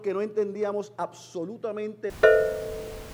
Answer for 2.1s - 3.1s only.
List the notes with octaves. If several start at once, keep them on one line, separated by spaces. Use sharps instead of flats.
A4 B4 C5 D#5 E5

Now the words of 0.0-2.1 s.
que no entendíamos absolutamente